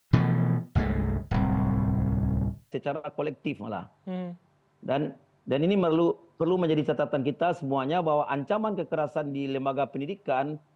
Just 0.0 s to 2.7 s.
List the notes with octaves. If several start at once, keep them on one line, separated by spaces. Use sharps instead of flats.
B2 E3 F3 A3
G1 C2 G#3 A3
D1 C2